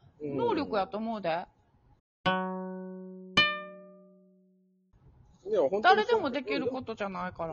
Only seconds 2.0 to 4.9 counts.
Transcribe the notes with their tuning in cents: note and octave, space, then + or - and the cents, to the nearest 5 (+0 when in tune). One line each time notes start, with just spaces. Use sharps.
F#3 +10
D5 +30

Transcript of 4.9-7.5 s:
いや本当に誰でもできることじゃないから。